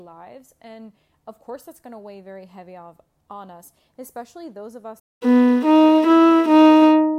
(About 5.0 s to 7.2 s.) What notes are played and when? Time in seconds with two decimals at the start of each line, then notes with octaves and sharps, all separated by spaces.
5.24 B3
5.66 D#4
6.07 E4
6.48 D#4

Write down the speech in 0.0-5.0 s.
lives. And of course, that's going to weigh very heavy off, on us, especially those of us